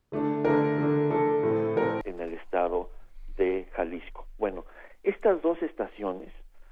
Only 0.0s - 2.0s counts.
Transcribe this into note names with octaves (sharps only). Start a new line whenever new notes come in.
D3 A3 D4
D3 A3 D4 A#4
D3 A3 D4
D3 A3 D4 A4
A2 A3 C4
A2 A3 C4 A#4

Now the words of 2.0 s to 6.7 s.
en el estado de Jalisco. Bueno, estas dos estaciones